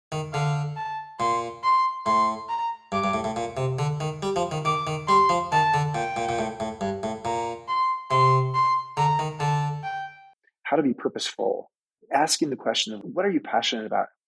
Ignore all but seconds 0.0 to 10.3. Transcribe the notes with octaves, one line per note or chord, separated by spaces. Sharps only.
D#3
D3 F5
A5
A#2 C6
C6
A2 C6
A#5
G2 D6
G2
A2
A2
A#2
C3
D3
D#3
G3
F3
D#3
D#3 D6
D#3
G3 C6
F3
D#3 A5
D3
A#2 G5
A#2
A#2
A2
A2
G2
A2
A#2 A#5
C6
C3 C6
C6
D3 A#5
D#3
D3 A5
G5